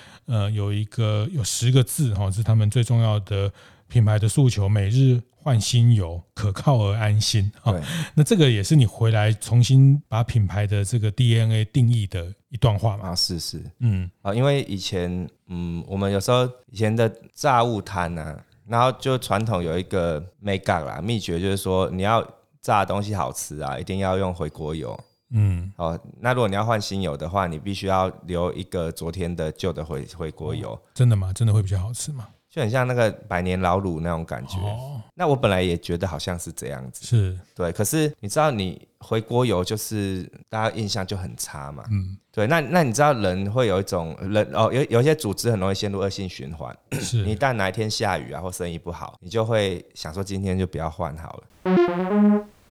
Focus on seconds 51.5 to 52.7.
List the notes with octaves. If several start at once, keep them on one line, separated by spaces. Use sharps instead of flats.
F#3
F4
F3
F#3
G#3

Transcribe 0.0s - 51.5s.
呃，有一个有十个字哈，是他们最重要的。品牌的诉求，每日换新油，可靠而安心啊。对 那这个也是你回来重新把品牌的这个 DNA 定义的一段话嘛？啊，是是，嗯啊，因为以前嗯，我们有时候以前的炸物摊呢，然后就传统有一个眉角啦，秘诀就是说你要炸的东西好吃啊，一定要用回锅油。嗯，哦，那如果你要换新油的话，你必须要留一个昨天的旧的回回锅油。真的吗？真的会比较好吃吗？就很像那个百年老卤那种感觉。哦，那我本来也觉得好像是这样子，是，对。可是你知道，你回锅油就是大家印象就很差嘛。嗯，对。那那你知道人会有一种人哦，有有一些组织很容易陷入恶性循环。是。你一旦哪一天下雨啊，或生意不好，你就会想说今天就不要换好了。